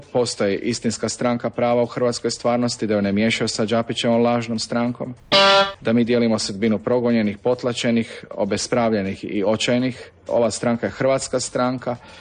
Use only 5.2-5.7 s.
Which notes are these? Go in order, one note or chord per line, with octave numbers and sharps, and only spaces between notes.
G3